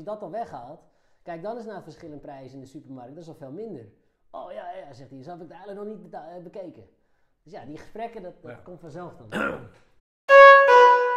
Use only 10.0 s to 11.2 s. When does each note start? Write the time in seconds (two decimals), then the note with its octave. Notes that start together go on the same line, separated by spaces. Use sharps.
10.29 C#5
10.68 B4